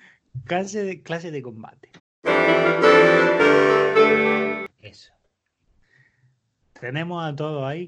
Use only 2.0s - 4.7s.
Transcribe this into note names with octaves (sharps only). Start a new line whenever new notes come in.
F2 E3 G3 D4 C5
E4
F4
F2 E3 G3 D4 A4
G2 D3 A3 A#4
A4
G2 D3 A3 A4
G4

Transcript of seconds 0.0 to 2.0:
Clase de, clase de combate.